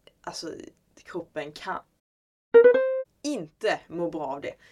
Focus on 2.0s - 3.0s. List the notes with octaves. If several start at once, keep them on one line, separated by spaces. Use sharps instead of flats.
A#4
B4
C5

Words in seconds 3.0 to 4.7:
inte må bra av det.